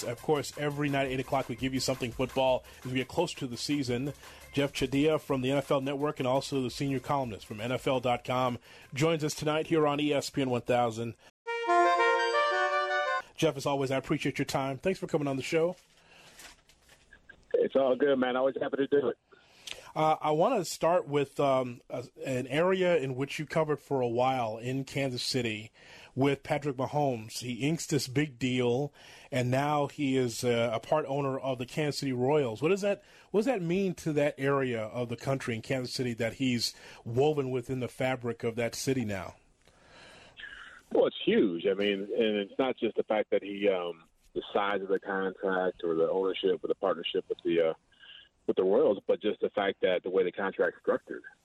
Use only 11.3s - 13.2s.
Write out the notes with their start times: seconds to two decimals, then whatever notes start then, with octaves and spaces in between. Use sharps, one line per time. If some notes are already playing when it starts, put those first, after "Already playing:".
11.47 A#4
11.68 F4
11.85 C5
11.99 A#4
12.19 G6
12.34 D5
12.51 F#4
12.72 D5
12.90 F#5
13.06 C5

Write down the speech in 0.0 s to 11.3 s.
Of course, every night at 8 o'clock we give you something football as we get close to the season. Jeff Chadiha from the NFL Network and also the senior columnist from NFL.com joins us tonight here on ESPN 1000.